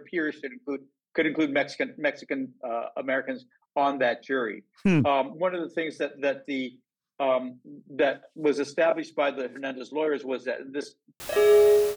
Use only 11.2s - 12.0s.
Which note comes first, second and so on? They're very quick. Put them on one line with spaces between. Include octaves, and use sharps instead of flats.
D5 E5 G#4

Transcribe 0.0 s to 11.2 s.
peers should include could include Mexican Mexican uh, Americans on that jury. Hmm. Um, one of the things that that the um, that was established by the Hernandez lawyers was that this